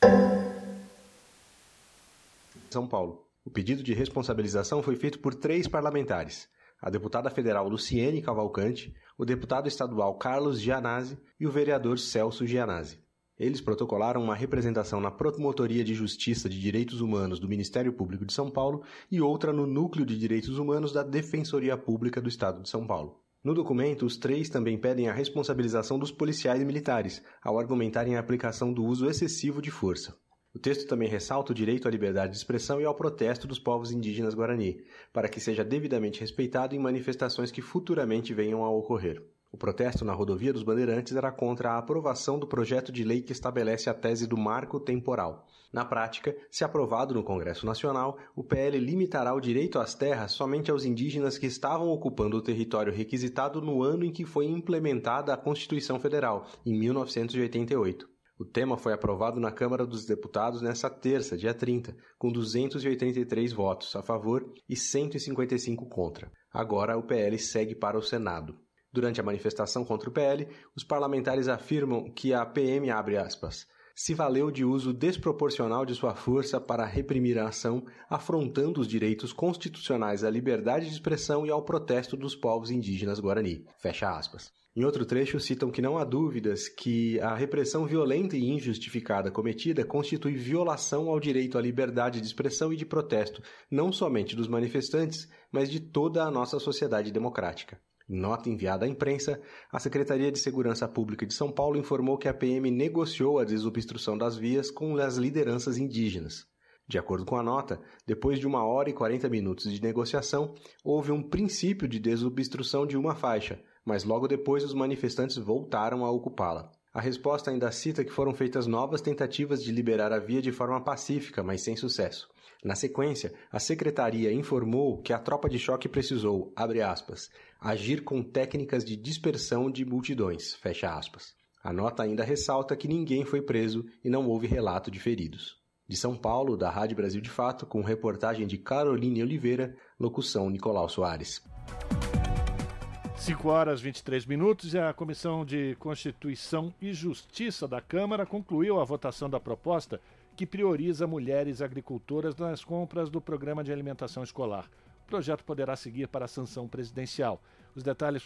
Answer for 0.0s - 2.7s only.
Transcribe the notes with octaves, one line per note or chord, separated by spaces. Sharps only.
G3 B3 C4 B4